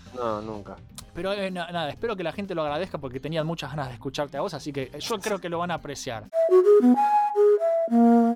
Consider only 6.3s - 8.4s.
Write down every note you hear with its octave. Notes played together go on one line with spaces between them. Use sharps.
E5
F#4
G#4
B3
G#5
G#4
E5
A#3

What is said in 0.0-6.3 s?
No, nunca. Pero eh, na- nada, espero que la gente lo agradezca porque tenían muchas ganas de escucharte a vos. Así que eh, yo creo que lo van a apreciar.